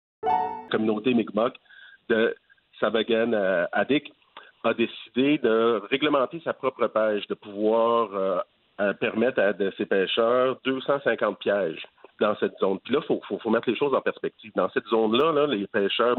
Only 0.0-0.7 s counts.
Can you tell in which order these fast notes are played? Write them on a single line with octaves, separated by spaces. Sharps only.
A4 F#5 A5 A#5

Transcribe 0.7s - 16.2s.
communauté Mi'kmaq de Sabagan euh, Adik a décidé de réglementer sa propre pêche, de pouvoir euh, permettre à de ses pêcheurs 250 pièges dans cette zone. Puis là, il faut, mettre les choses en perspective. Dans cette zone-là, là, les pêcheurs